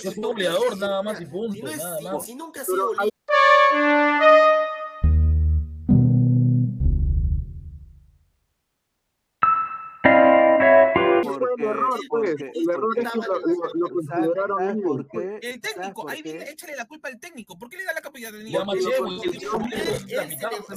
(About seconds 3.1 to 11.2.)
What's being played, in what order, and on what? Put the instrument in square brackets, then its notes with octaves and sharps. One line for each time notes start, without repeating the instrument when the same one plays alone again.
[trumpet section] C#5 D5
D4
D#5
[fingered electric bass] D#2
B2 D#3 G3 B3
E1 C#2
[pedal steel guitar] E6
C4 E4 D5 D#5 F5
E4 F#4 C#5 E5
F4 G4 B4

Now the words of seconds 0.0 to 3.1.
Es ¿Y por qué? goleador nada más y punto, Si, no es- nada si- nunca ha Pero sido ahí